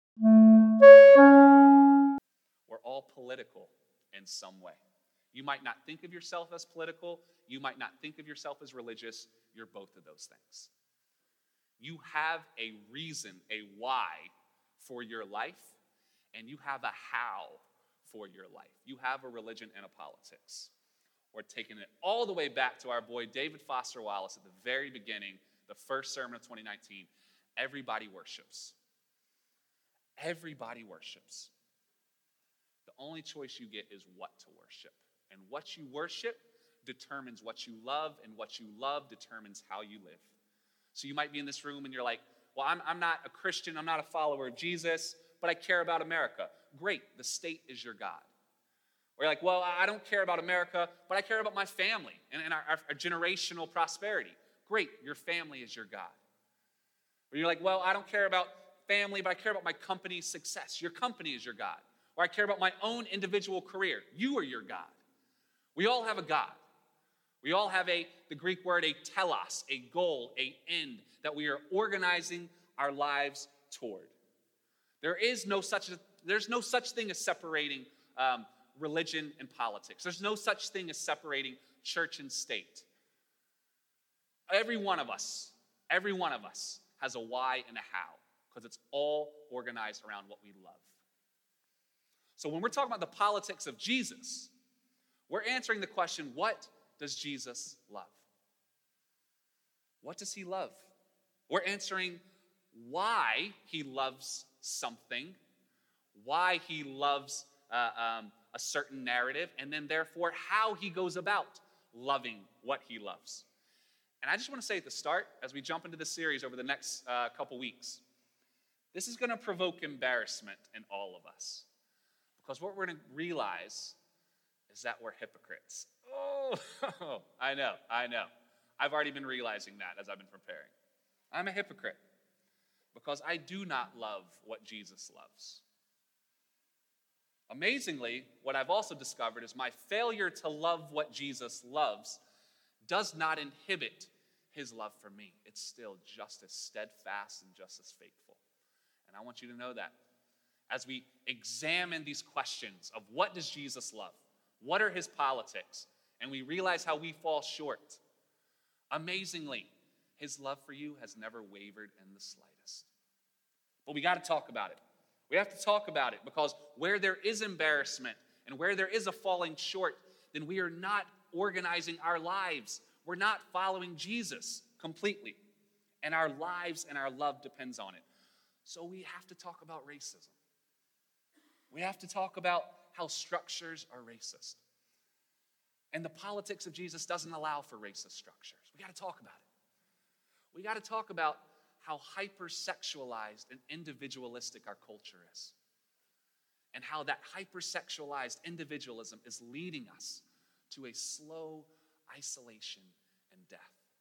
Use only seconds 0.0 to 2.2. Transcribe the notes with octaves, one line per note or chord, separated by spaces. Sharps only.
A3
C#5
C#4